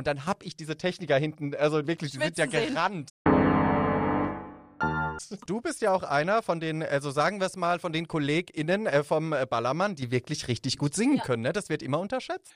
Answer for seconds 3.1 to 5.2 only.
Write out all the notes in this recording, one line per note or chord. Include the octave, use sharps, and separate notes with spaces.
G1 E2 D3 G#3 B3 C4
D#2 A5 F6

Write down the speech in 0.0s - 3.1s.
Und dann hab ich diese Techniker hinten, also wirklich, die sind ja gerannt.